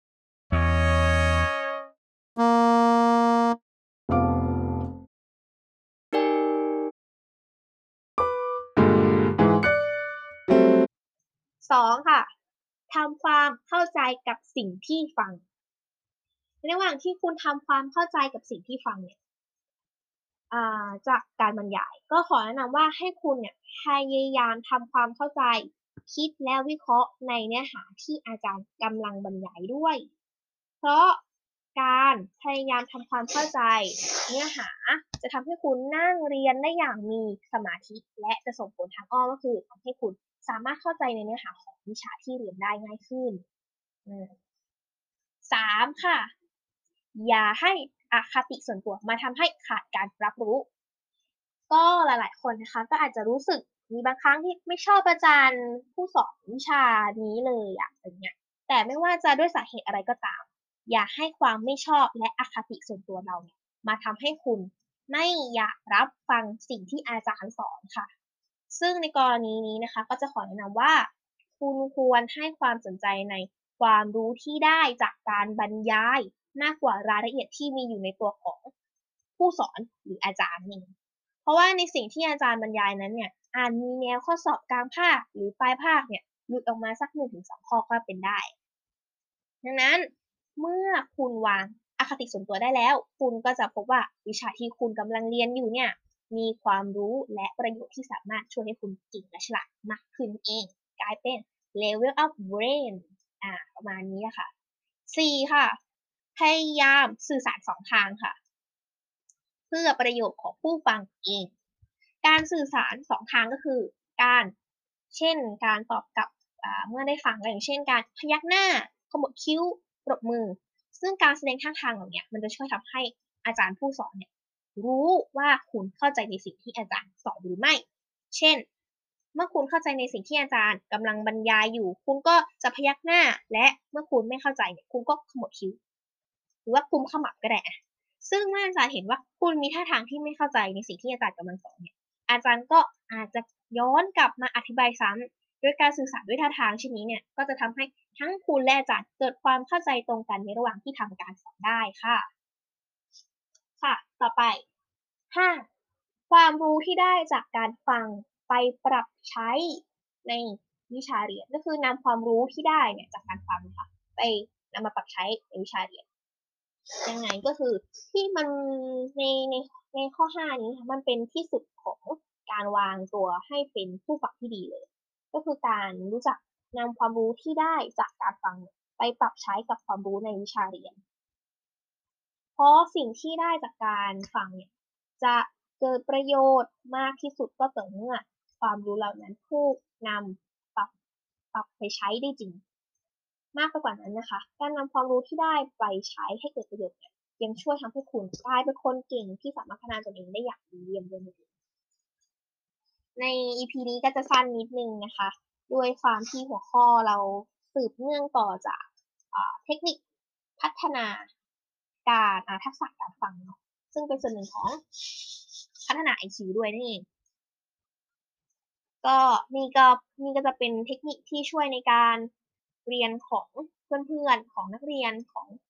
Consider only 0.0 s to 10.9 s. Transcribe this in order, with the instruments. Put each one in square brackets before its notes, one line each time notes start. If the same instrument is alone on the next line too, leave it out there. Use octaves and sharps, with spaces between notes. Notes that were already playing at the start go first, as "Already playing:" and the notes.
[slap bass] E2 [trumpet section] C#4 C#5 D#5
[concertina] A#3
[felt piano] F1 F2 B3 F5 D6
[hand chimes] D#4 G4 A#4 D5 G5 G#5
[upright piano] B4 D6
G2 A#2 D3 G3 G#3
G#2 E3 G#3
D5 F#6 C#7
F#3 G3 A3 C4